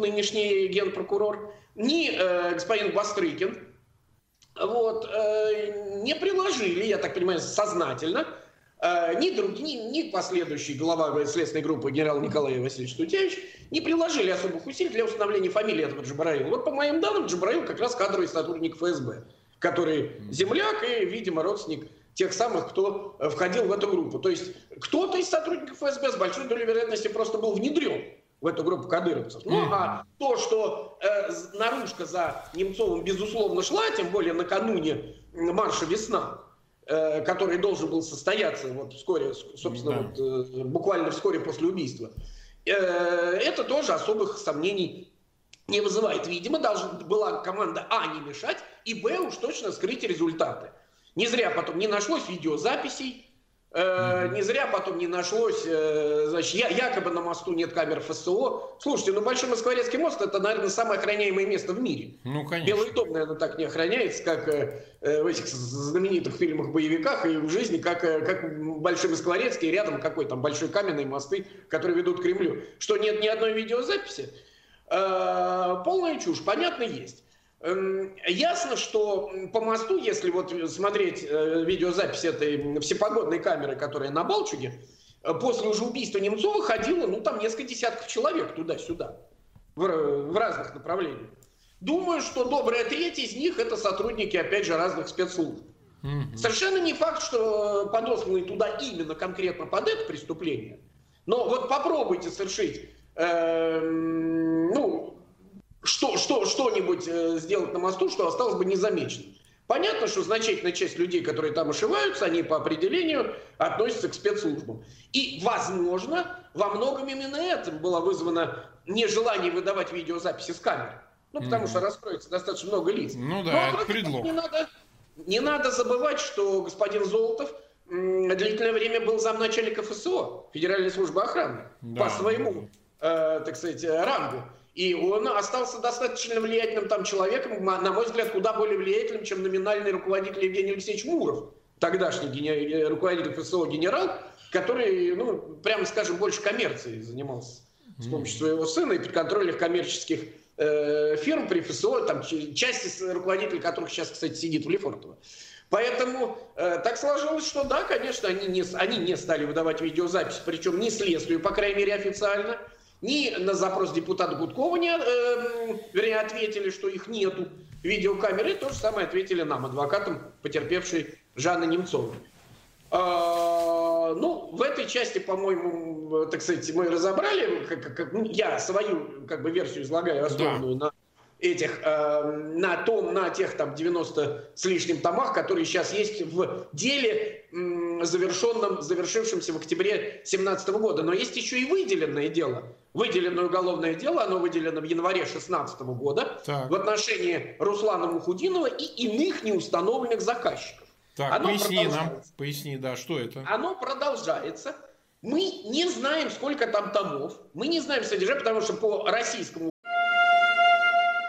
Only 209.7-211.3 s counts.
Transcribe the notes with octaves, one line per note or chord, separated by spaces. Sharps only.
F5